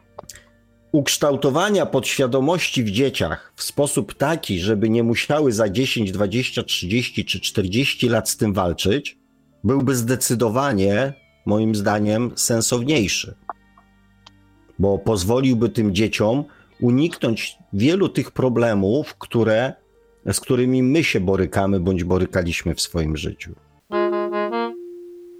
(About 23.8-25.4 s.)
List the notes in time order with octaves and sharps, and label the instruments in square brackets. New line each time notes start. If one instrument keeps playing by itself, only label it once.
[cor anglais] G#3 [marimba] F4
[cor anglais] G#3
G#3
A#3